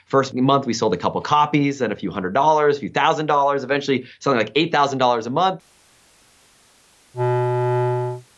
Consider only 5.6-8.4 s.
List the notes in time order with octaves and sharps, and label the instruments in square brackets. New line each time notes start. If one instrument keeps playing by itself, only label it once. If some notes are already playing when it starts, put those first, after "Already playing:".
[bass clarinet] B2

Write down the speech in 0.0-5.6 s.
First month, we sold a couple copies and a few hundred dollars, a few thousand dollars, eventually selling like $8,000 a month.